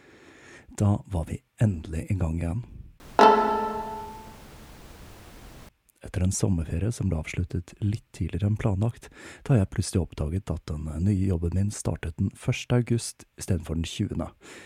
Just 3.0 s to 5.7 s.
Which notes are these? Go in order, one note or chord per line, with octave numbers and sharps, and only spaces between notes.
G#3 A3 A4